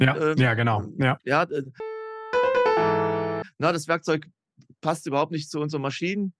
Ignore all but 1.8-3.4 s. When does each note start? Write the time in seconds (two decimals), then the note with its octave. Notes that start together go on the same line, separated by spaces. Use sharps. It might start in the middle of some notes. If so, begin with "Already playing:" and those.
Already playing: A4
2.33 B4
2.43 C5
2.55 B4
2.66 A4
2.77 G#2 E3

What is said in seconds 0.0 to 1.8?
Ja, ähm, ja, genau. Ja, ja äh,